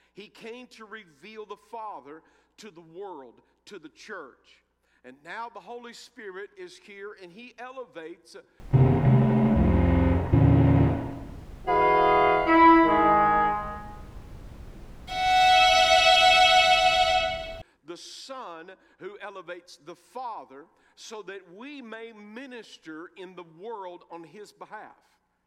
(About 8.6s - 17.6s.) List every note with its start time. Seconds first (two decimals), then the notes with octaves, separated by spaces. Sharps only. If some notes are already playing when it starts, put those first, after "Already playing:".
8.73 F#1 C3 D#3 B3
9.05 C3 G#3 A3
9.56 C2 F2 C3
10.32 E2 A#2 D3 C#4
11.66 E3 F#4 G#4 B4 D#5 F5
12.46 E4
12.85 D#3 G#3
15.13 E5 F#5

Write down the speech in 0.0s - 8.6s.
He came to reveal the Father to the world, to the church. And now the Holy Spirit is here and he elevates